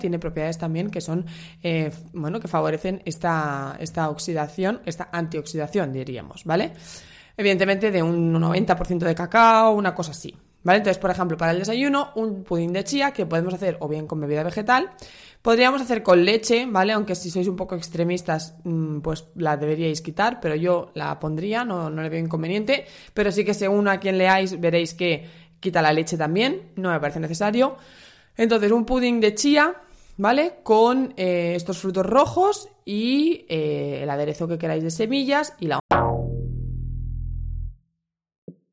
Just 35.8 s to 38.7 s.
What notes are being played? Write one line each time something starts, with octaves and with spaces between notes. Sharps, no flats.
E1 F#2 A#2 F#3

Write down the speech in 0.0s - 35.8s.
Tiene propiedades también que son, eh, bueno, que favorecen esta, esta oxidación, esta antioxidación, diríamos, ¿vale? Evidentemente de un 90% de cacao, una cosa así, ¿vale? Entonces, por ejemplo, para el desayuno, un pudding de chía que podemos hacer o bien con bebida vegetal, Podríamos hacer con leche, ¿vale? Aunque si sois un poco extremistas, mm, pues la deberíais quitar, pero yo la pondría, no, no le veo inconveniente. Pero sí que según a quien leáis, veréis que quita la leche también, no me parece necesario. Entonces, un pudding de chía, ¿vale? Con eh, estos frutos rojos y eh, el aderezo que queráis de semillas y la